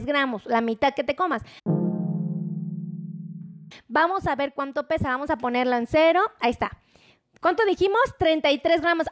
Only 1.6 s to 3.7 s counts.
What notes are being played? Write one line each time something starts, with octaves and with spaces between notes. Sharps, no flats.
D#3 F3 G#3